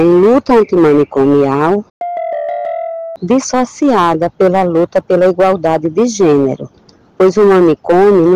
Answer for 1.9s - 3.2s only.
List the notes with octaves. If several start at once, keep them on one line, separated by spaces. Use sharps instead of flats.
F5
E5
D5
F5
E5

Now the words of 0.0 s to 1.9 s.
em luta antimanicomial